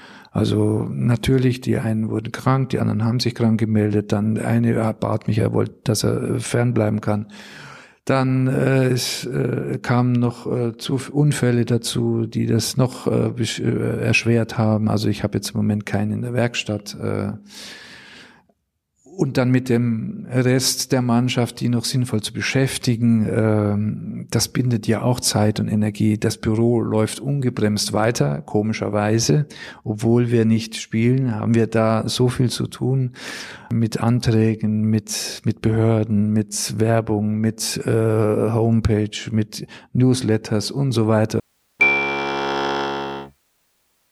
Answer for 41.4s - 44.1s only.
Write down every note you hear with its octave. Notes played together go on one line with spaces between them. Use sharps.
C#2 D7